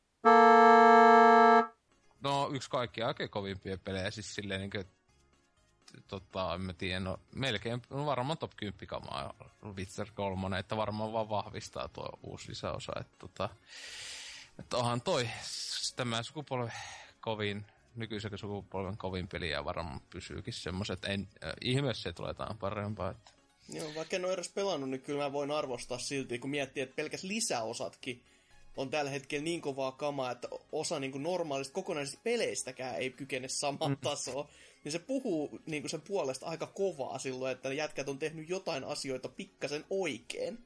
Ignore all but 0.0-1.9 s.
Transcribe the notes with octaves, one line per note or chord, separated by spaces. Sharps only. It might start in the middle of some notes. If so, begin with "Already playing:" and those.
A#3 A4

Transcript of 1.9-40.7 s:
No, yksi kaikkia oikein kovimpia pelejä, siis silleen niin tota, en mä tiedä, no, melkein, no varmaan top 10 kamaa Witcher 3, että varmaan vaan vahvistaa tuo uusi lisäosa, että tota, että onhan toi tämä sukupolven kovin, nykyisen sukupolven kovin peli ja varmaan pysyykin semmoiset, että en, äh, ihme se tulee jotain parempaa, että Joo, vaikka en ole edes pelannut, niin kyllä mä voin arvostaa silti, kun miettii, että pelkäs lisäosatkin on tällä hetkellä niin kovaa kamaa, että osa niin kuin normaalista kokonaisista peleistäkään ei kykene samaan tasoon. Niin se puhuu niin kuin sen puolesta aika kovaa silloin, että ne jätkät on tehnyt jotain asioita pikkasen oikein.